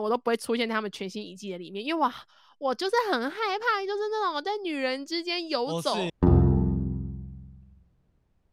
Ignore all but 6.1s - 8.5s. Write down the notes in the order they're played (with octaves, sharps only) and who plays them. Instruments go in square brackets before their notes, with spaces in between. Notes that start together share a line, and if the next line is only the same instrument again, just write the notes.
[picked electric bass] C2 F2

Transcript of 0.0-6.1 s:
我都不会出现在他们全新一季的里面，因为我我就是很害怕，就是那种我在女人之间游走